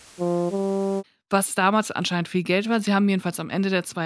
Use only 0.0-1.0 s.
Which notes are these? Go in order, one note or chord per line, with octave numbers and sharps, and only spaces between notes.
F3
G3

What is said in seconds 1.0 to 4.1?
was damals anscheinend viel Geld war. Sie haben jedenfalls am Ende der zwei